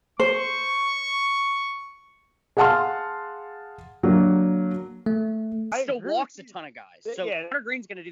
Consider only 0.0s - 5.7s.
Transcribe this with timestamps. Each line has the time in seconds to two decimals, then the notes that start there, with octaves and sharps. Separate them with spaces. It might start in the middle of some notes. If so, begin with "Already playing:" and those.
0.20 C5 C#6
2.57 G#4 F5 F#5 A5 C6 F6
4.03 D3 F#3 A#3
5.06 A3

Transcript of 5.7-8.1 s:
I still walks a ton of guys. So yeah. Hunter Greene's going to do